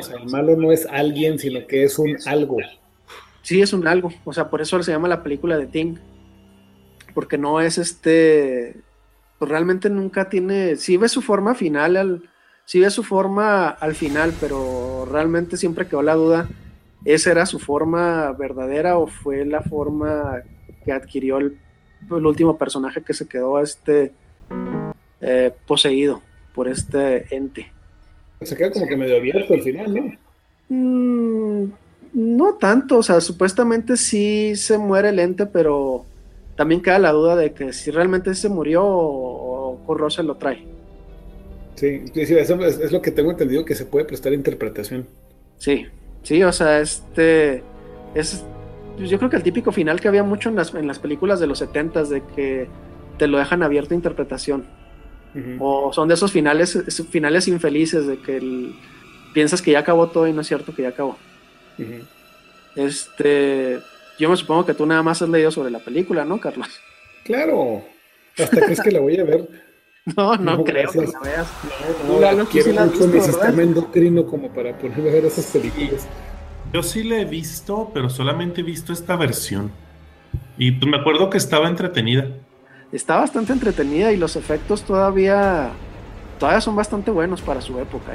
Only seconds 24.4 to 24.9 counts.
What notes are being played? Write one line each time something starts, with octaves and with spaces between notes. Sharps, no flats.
F#3 B3
B3
D#3 G#3